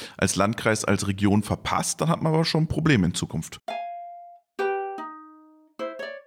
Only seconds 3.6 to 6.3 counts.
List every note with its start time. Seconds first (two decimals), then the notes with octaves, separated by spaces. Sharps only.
3.68 F5 G#5
4.59 G4 B4 G5
4.98 D#4
5.79 E4 C5
5.99 C#5 D5